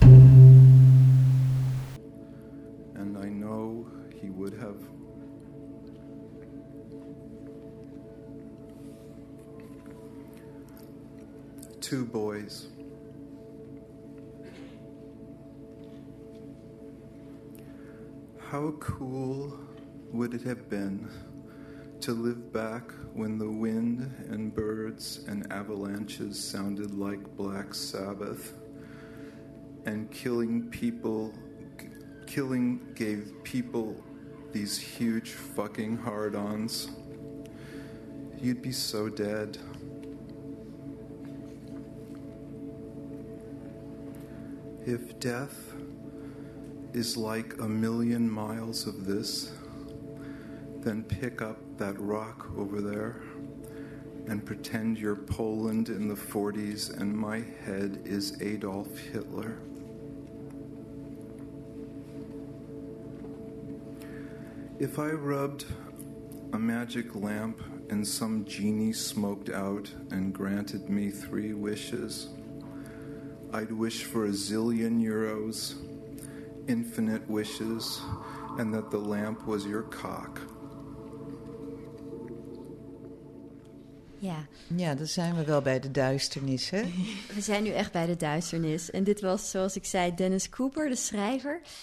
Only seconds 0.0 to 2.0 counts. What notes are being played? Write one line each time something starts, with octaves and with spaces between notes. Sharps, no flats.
C3 C#4